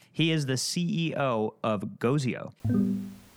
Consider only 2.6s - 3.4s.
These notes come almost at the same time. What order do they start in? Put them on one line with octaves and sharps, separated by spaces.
A2 B3 G3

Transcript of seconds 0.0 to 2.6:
He is the CEO of Gozio.